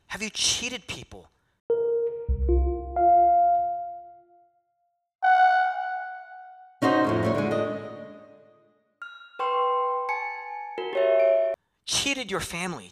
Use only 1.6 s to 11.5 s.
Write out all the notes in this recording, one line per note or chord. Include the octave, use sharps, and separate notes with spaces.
A#4
C2
F4
F5
F#5
C#4 D#4 F#4 C5 D#5
F2 A2 C#3
G3 A3 C#5
D3 G#3
D4 D#5
F6
B4 G5 C6 C#6
G#5 A5 C#7
F#4 A#4
G4 C#5 E5
D7